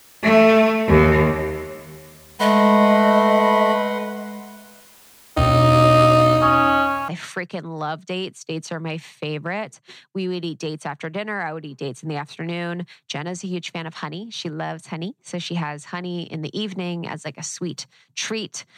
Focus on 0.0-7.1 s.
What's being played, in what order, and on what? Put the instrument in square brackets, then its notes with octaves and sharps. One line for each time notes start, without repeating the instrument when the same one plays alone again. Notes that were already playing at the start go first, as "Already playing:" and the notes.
[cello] A3
D#2
[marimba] G#3 [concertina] A3 B5 [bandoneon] B4 F#5 C6 [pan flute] D#5
[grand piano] E1 [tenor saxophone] D#4
[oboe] C#4 [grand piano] D#6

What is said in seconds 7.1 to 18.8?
I freaking love dates. Dates are my favorite. We would eat dates after dinner. I would eat dates in the afternoon. Jenna's a huge fan of honey. She loves honey. So she has honey in the evening as like a sweet treat.